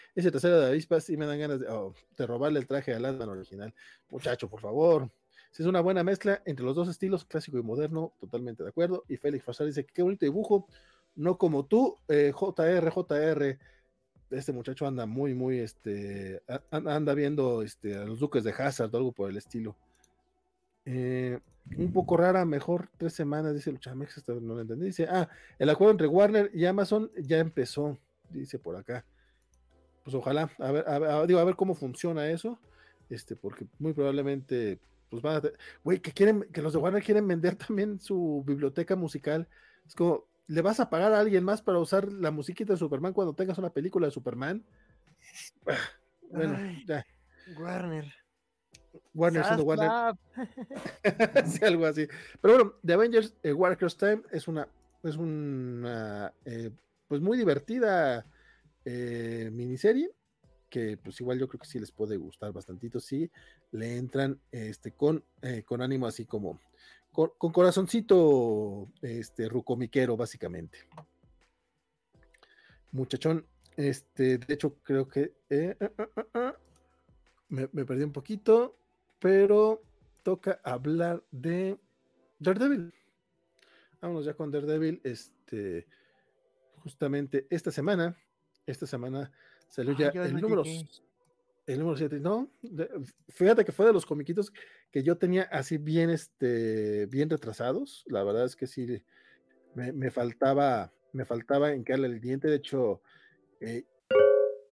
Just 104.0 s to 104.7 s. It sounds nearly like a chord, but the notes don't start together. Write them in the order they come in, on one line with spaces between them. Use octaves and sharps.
C5 G#4 C#5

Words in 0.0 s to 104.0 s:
Ese tercero de avispas y me dan ganas de, oh, de robarle el traje al Atman original. Muchacho, por favor Si es una buena mezcla entre los dos estilos, clásico y moderno, totalmente de acuerdo. Y Félix Fasar dice qué bonito dibujo, no como tú, eh, JR, JR. Este muchacho anda muy, muy, este, anda viendo este, a los duques de Hazard o algo por el estilo. Eh, un poco rara, mejor tres semanas, dice Luchamex, no lo entendí. Dice, ah, el acuerdo entre Warner y Amazon ya empezó, dice por acá. Pues ojalá, a ver, a digo, a ver cómo funciona eso, este, porque muy probablemente, pues van a, güey, que quieren, que los de Warner quieren vender también su biblioteca musical. Es como, ¿le vas a pagar a alguien más para usar la musiquita de Superman cuando tengas una película de Superman? Bueno, ya. Warner. Warner siendo Warner. sí, algo así. Pero bueno, The Avengers eh, Warcraft Time es una, es una eh, pues muy divertida eh, miniserie que pues igual yo creo que sí les puede gustar bastantito si le entran este con, con ánimo así como con, corazoncito este rucomiquero básicamente muchachón este de hecho creo que me, me, perdí un poquito pero toca hablar de Daredevil. Vámonos ya con Daredevil. Este, justamente esta semana, esta semana salió ya el número, el número 7. No, fíjate que fue de los comiquitos que yo tenía así bien, este, bien retrasados. La verdad es que sí, me, faltaba, me faltaba encarle el diente. De hecho, eh,